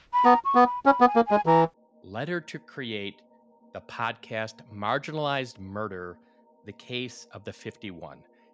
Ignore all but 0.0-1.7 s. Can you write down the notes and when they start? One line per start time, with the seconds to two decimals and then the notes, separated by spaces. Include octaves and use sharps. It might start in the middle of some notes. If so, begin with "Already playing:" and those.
0.13 B5
0.25 B3 A#5
0.45 C#6
0.55 B3
0.65 B5
0.86 C#4 B5
1.01 B3
1.06 G#5
1.16 A#3
1.27 G#3 G#5
1.46 E3 A#5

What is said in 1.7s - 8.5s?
led her to create the podcast Marginalized Murder The Case of the 51.